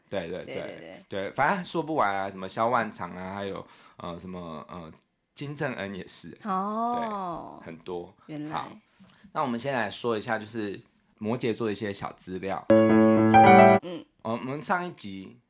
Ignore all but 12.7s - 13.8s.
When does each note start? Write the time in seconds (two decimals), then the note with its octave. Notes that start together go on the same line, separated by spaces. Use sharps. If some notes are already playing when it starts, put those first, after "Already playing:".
Already playing: A2 C#5
12.89 A2
13.17 A2
13.34 G5
13.44 G3 F#5
13.58 E5